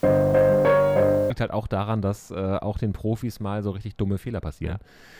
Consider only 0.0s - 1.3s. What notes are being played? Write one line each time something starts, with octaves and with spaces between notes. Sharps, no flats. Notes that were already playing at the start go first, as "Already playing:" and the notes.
G1 C5 D#5
C5 D#5
G2
A#4 C#5
G2 C5 D#5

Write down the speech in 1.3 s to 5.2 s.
liegt halt auch daran, dass äh, auch den Profis mal so richtig dumme Fehler passieren.